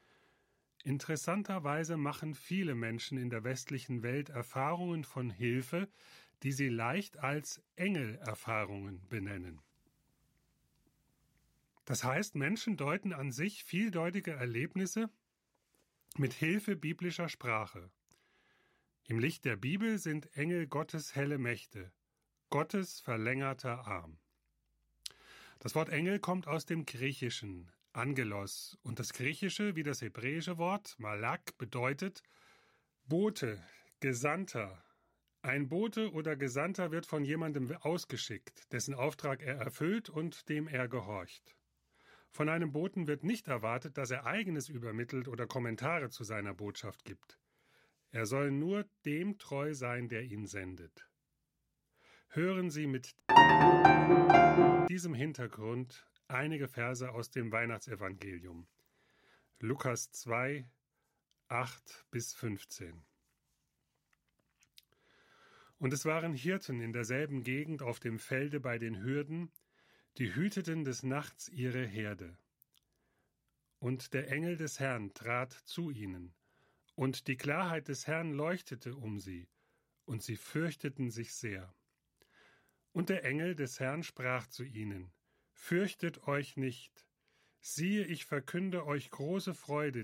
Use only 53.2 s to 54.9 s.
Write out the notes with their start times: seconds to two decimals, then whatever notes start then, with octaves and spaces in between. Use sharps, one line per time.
53.29 A5
53.36 D#2 A#5
53.49 A5
53.60 D3 A5
53.65 F3
53.85 D#2 G5
54.09 D3 F3
54.30 G5
54.33 D#2 F5
54.57 D3 F3